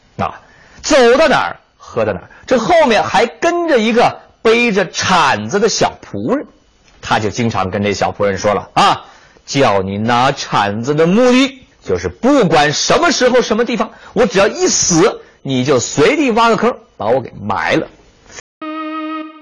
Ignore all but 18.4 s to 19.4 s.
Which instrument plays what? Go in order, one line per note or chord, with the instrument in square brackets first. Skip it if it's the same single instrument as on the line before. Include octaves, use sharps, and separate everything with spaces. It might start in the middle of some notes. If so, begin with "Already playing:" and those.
[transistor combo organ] D#4